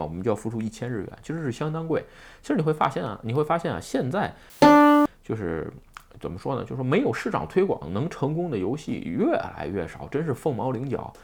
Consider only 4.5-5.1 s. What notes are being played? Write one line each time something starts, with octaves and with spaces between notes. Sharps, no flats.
D4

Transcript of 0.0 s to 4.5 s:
我们就要付出一千日元，其实是相当贵。其实你会发现啊，你会发现啊，现在